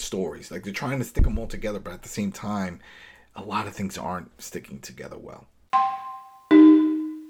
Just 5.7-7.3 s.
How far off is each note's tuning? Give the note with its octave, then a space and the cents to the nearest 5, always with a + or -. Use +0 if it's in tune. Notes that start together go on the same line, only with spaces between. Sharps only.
G5 +0 C6 +0
D#4 +0 G4 +0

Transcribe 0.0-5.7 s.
stories. Like they're trying to stick them all together, but at the same time, a lot of things aren't sticking together well,